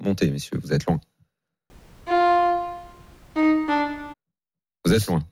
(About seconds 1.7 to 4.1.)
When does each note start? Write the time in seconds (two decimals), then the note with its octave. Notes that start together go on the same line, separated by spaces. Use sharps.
2.08 F4
3.36 D#4
3.68 D4